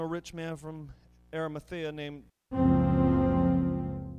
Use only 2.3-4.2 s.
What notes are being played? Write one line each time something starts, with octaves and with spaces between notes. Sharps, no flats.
F#1 C#2 F3 C4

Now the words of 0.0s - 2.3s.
a rich man from Arimathea named